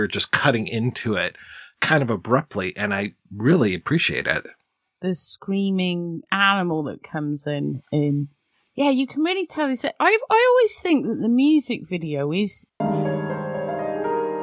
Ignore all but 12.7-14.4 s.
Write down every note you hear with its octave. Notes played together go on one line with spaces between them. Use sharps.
G2 D#3 G#3 F5
C#5
C5
C#5
F5
D#5
G#4
A#4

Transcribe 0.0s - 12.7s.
were just cutting into it kind of abruptly and I really appreciate it. the screaming animal that comes in in yeah you can really tell this i i always think that the music video is